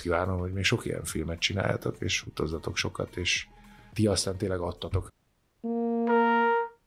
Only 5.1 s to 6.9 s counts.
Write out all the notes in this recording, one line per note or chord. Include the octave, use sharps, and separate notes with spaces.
A#3
A#4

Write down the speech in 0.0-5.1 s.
kívánom, hogy még sok ilyen filmet csináljatok, és utazzatok sokat, és ti aztán tényleg adtatok